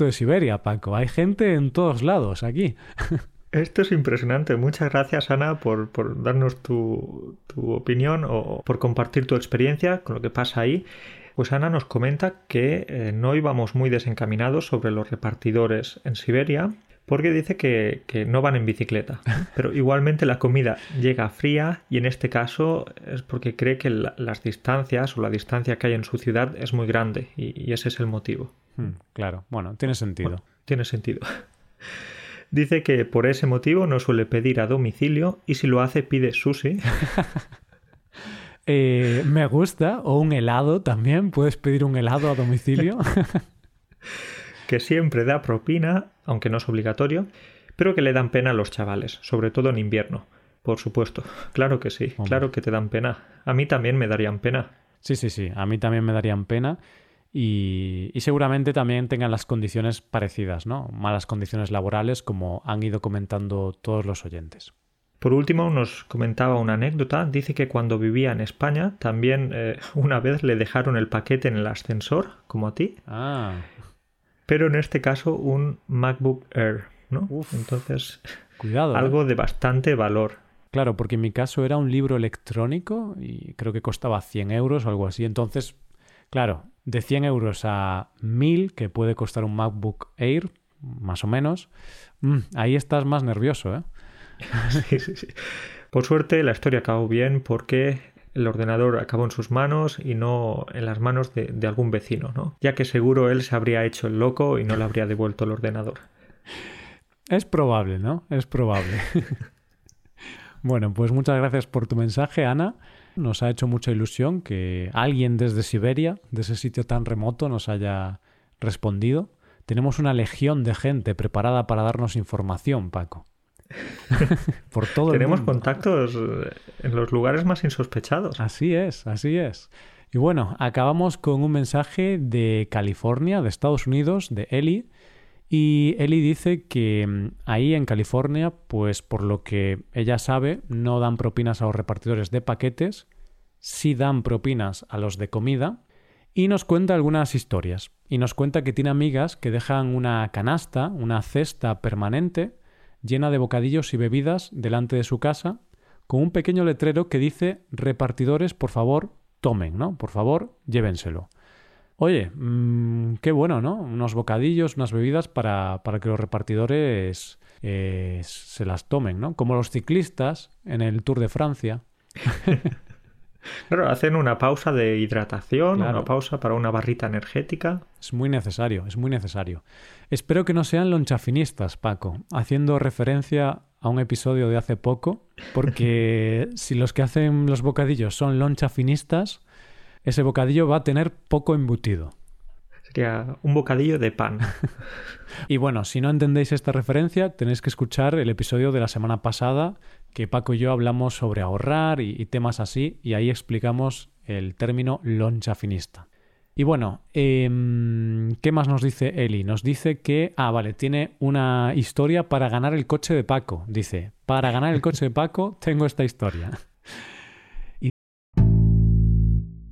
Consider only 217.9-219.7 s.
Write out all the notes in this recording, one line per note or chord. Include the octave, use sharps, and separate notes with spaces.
A1